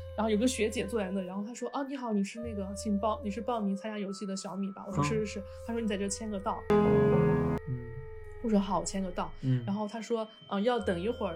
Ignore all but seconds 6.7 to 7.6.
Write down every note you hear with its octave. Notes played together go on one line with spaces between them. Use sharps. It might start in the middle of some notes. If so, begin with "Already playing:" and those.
Already playing: E2 G#3 G#4
F#1
E2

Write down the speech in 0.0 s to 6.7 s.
然后有个学姐坐在那，然后她说：“啊，你好，你是那个请报你是报名参加游戏的小米吧？”我说：“嗯是是是。”她说：“你在这签个到。